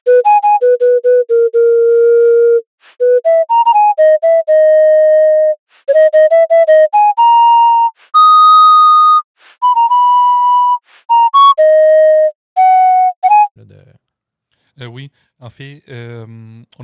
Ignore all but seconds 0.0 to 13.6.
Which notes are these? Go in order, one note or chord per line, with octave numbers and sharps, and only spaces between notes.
B4
G#5
G#5
B4
B4
B4
A#4
A#4
B4
E5
A#5
A#5
G#5
D#5
E5
D#5
C#5
D#5
D#5
E5
E5
D#5
G#5
A#5
D#6
B5
A#5
B5
A#5
C#6
D#5
F#5
F#5
G#5